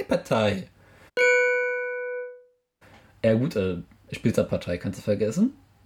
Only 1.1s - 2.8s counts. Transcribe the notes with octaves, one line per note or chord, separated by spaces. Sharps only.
B4 C#7 D7